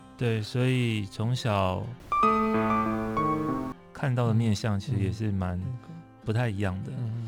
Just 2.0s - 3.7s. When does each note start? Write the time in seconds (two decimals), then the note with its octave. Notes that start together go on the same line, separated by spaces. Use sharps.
2.12 D6
2.23 A3 D#6
2.54 A2
2.70 D6
2.86 A2
3.17 D#3 C#6
3.48 C3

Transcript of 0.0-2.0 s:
对，所以从小